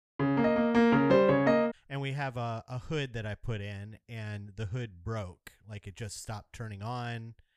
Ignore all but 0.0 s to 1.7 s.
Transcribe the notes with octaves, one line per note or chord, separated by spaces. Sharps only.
C#3
A#3
D#5
A#3
A#3
C#3 A#4
G3 C5
C#3 C#5
A#3 D#5